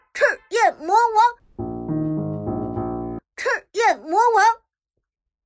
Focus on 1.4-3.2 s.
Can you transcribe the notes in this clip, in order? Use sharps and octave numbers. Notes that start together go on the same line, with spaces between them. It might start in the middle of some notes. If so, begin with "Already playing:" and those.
A#1
D#3
G#2
A#1
A#1